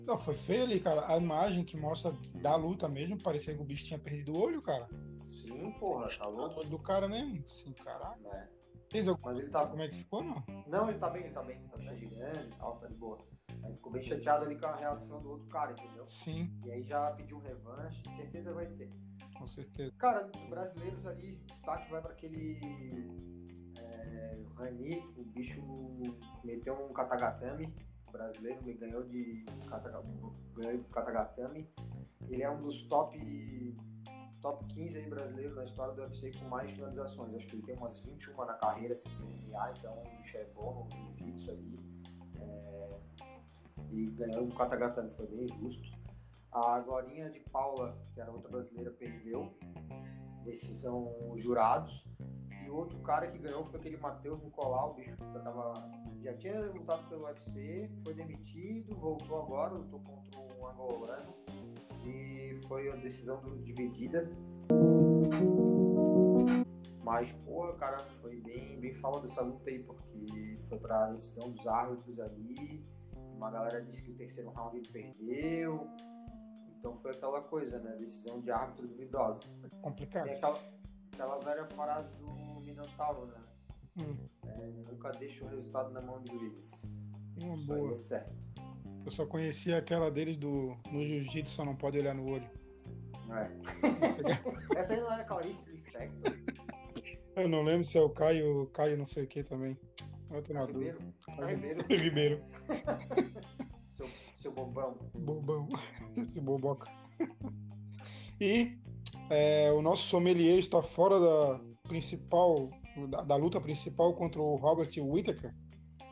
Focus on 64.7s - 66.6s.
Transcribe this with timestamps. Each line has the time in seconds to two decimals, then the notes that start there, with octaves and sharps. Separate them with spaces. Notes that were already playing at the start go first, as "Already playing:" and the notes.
Already playing: E3 A#3 D#4
64.81 E3
65.00 E3
65.20 D#4
65.40 F#3
65.58 A#3
65.77 F#3
65.96 D#4
66.15 F#3
66.35 B3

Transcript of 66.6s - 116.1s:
Mas, porra, cara, foi bem, bem falando dessa luta aí, porque foi pra decisão dos árbitros ali. Uma galera disse que o terceiro round ele perdeu. Então foi aquela coisa, né? Decisão de árbitro duvidosa. Complicado. Tem aquela, aquela velha frase do Minotauro, né? Hum, Nunca deixa o resultado na mão de juízes. uma Isso boa. é certo. Eu só conhecia aquela deles do no jiu-jitsu, só não pode olhar no olho. É? Essa aí não é Clarice Lispector, Eu não lembro se é o Caio, Caio não sei o que também. Eu tô na dúvida. Ribeiro. Caio Ribeiro, Ribeiro. seu, seu bobão. Bobão. Esse boboca. E é, o nosso sommelier está fora da principal, da, da luta principal contra o Robert Whittaker.